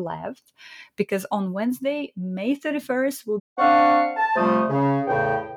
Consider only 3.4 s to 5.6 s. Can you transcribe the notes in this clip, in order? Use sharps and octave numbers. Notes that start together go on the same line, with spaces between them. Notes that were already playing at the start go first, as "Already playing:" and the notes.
C4 D4 D5 F5 F#5 C#6
A5
C3 F3 G3 A3 C5 D#6
C#3
E2 A2 C#3 G5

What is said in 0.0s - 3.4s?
left. Because on Wednesday, May 31st, will